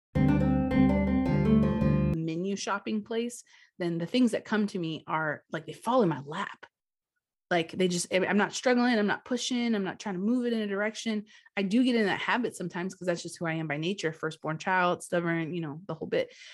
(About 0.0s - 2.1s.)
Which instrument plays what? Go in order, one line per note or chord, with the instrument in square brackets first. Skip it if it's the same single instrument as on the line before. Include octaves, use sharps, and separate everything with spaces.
[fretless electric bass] D2 D3 G3 [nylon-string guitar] C4
[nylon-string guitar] D4
C4
[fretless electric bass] D2 D3 G3 [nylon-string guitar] C4
[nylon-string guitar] D4
C4
[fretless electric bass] D2 D3 G3 [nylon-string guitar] F3
[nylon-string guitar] A3
F3
[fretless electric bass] D2 D3 G3 [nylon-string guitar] F3